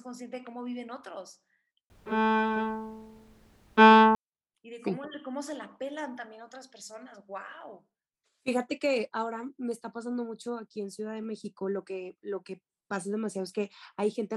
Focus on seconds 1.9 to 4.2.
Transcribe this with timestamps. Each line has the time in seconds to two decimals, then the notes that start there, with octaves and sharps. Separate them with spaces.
2.08 A3
3.78 A3